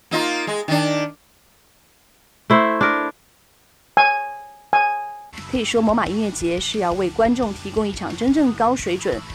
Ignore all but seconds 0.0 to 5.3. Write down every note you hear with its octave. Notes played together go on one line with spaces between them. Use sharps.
A#3 D#4 F4
G#3
D#3 D4
A3 E4 C5
D4 A#4
G#5
G#5